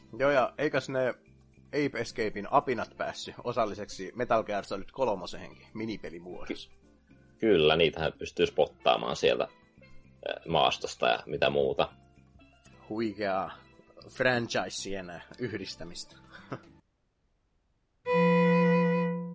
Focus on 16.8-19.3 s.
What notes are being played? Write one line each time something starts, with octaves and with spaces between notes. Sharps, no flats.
F3 B4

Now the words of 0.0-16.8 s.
Joo, ja eikös ne Ape Escapein apinat päässyt osalliseksi Metal Gear Solid 3 minipelimuodossa? Kyllä, niitähän pystyy spottaamaan sieltä eh, maastosta ja mitä muuta. Huikeaa franchiseen yhdistämistä.